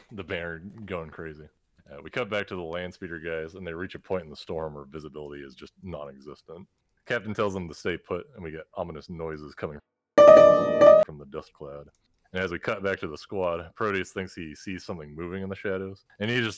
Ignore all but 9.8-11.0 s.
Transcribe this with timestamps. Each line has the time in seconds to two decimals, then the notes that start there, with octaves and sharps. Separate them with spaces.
10.18 D5
10.28 D#5
10.37 D5
10.81 D5
10.86 D#5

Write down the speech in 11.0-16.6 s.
from the dust cloud. And as we cut back to the squad, Proteus thinks he sees something moving in the shadows, and he just